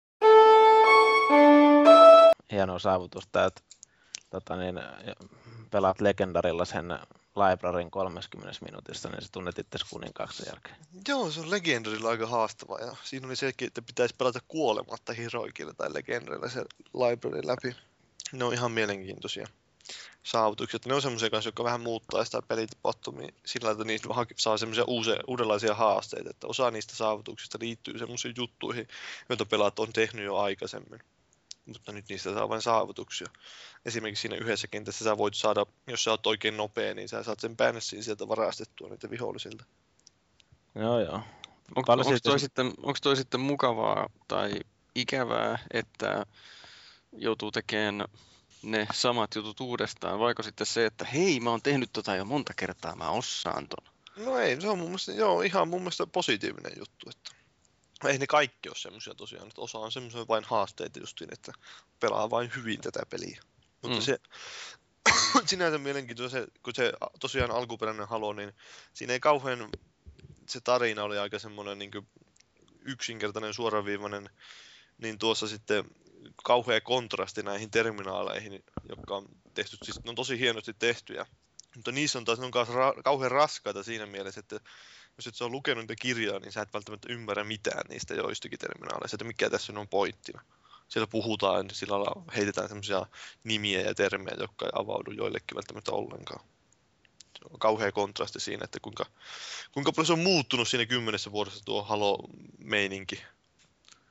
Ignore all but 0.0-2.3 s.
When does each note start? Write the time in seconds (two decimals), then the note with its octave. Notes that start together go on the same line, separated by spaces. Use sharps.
0.23 A4
0.86 C#6
1.30 D4
1.85 E5